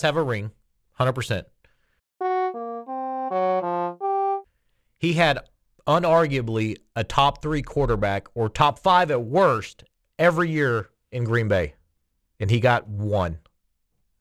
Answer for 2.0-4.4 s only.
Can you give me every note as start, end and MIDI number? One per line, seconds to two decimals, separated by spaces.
2.21 2.48 66
2.54 2.80 58
2.88 3.30 60
3.31 3.59 54
3.62 3.87 53
4.01 4.35 67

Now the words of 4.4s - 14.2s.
He had unarguably a top three quarterback or top five at worst every year in Green Bay, and he got one.